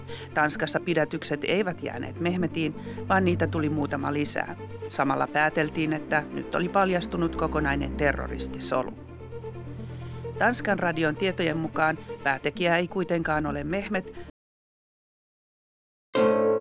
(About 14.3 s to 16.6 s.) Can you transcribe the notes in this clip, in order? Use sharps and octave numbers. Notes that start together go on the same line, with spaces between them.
A2 A3 C#4 D4 A4 C5